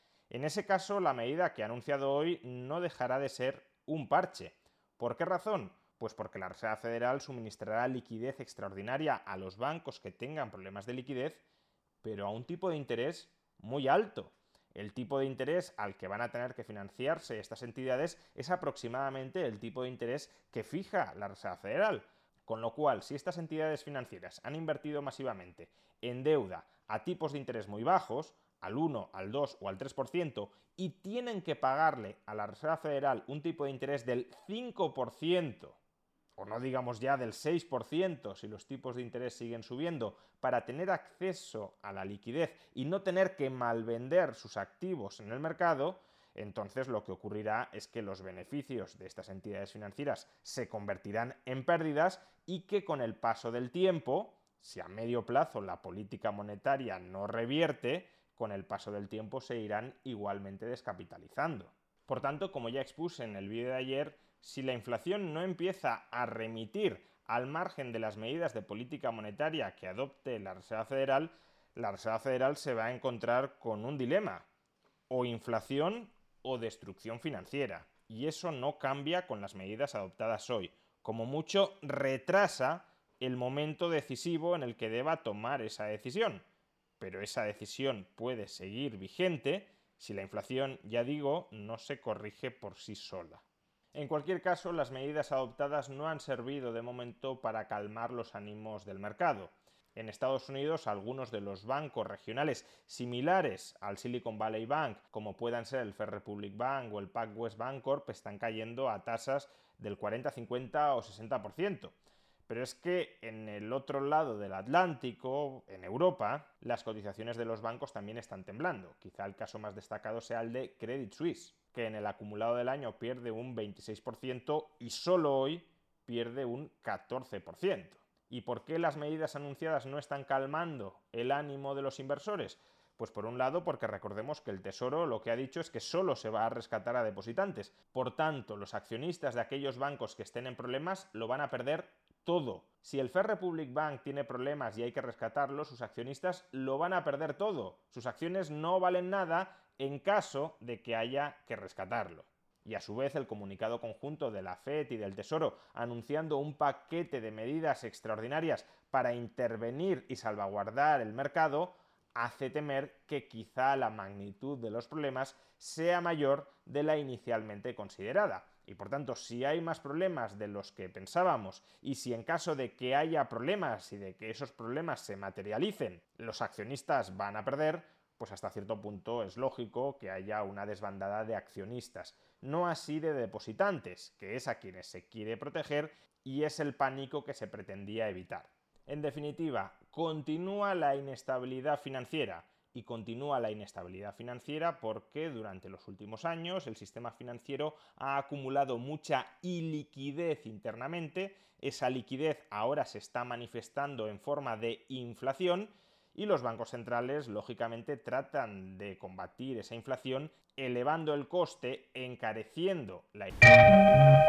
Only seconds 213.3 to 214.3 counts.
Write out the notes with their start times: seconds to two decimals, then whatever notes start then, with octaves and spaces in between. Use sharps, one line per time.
213.42 A#2 D#5 G5
213.68 G3
213.94 C#3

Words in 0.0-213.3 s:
En ese caso, la medida que ha anunciado hoy no dejará de ser un parche. ¿Por qué razón? Pues porque la Reserva Federal suministrará liquidez extraordinaria a los bancos que tengan problemas de liquidez, pero a un tipo de interés muy alto. El tipo de interés al que van a tener que financiarse estas entidades es aproximadamente el tipo de interés que fija la Reserva Federal. Con lo cual, si estas entidades financieras han invertido masivamente en deuda a tipos de interés muy bajos, al 1, al 2 o al 3%, y tienen que pagarle a la Reserva Federal un tipo de interés del 5%, o no digamos ya del 6% si los tipos de interés siguen subiendo, para tener acceso a la liquidez y no tener que malvender sus activos en el mercado, entonces lo que ocurrirá es que los beneficios de estas entidades financieras se convertirán en pérdidas y que con el paso del tiempo, si a medio plazo la política monetaria no revierte, con el paso del tiempo se irán igualmente descapitalizando. Por tanto, como ya expuse en el vídeo de ayer, si la inflación no empieza a remitir al margen de las medidas de política monetaria que adopte la Reserva Federal, la Reserva Federal se va a encontrar con un dilema, o inflación o destrucción financiera. Y eso no cambia con las medidas adoptadas hoy. Como mucho, retrasa el momento decisivo en el que deba tomar esa decisión. Pero esa decisión puede seguir vigente si la inflación, ya digo, no se corrige por sí sola. En cualquier caso, las medidas adoptadas no han servido de momento para calmar los ánimos del mercado. En Estados Unidos, algunos de los bancos regionales similares al Silicon Valley Bank, como puedan ser el Fair Republic Bank o el PacWest Bancorp, están cayendo a tasas del 40, 50 o 60%. Pero es que en el otro lado del Atlántico, en Europa, las cotizaciones de los bancos también están temblando. Quizá el caso más destacado sea el de Credit Suisse, que en el acumulado del año pierde un 26% y solo hoy pierde un 14%. ¿Y por qué las medidas anunciadas no están calmando el ánimo de los inversores? Pues por un lado porque recordemos que el Tesoro lo que ha dicho es que solo se va a rescatar a depositantes. Por tanto, los accionistas de aquellos bancos que estén en problemas lo van a perder todo. Si el Fair Republic Bank tiene problemas y hay que rescatarlo, sus accionistas lo van a perder todo. Sus acciones no valen nada en caso de que haya que rescatarlo. y a su vez el comunicado conjunto de la FED y del Tesoro anunciando un paquete de medidas extraordinarias para intervenir y salvaguardar el mercado, hace temer que quizá la magnitud de los problemas sea mayor de la inicialmente considerada. Y por tanto, si hay más problemas de los que pensábamos y si en caso de que haya problemas y de que esos problemas se materialicen, los accionistas van a perder, pues hasta cierto punto es lógico que haya una desbandada de accionistas, no así de depositantes, que es a quienes se quiere proteger y es el pánico que se pretendía evitar. En definitiva, continúa la inestabilidad financiera, y continúa la inestabilidad financiera porque durante los últimos años el sistema financiero ha acumulado mucha iliquidez internamente, esa liquidez ahora se está manifestando en forma de inflación y los bancos centrales lógicamente tratan de combatir esa inflación elevando el coste, encareciendo la